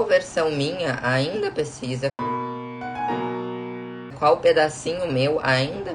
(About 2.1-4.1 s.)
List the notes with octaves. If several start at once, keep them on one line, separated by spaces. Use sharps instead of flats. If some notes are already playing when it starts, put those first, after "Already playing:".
B2 A#3 B5
F#5
G#5
B2 F#3 A#3 A#5